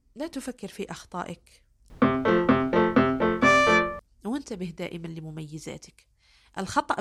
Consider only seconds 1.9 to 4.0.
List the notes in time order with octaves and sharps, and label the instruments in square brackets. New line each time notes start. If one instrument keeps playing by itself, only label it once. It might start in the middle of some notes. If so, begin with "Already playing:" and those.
[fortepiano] C3
F3 A3
C3
F3 A3
C3
F3 A3
[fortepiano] C3 [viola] D5
[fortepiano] F3 A3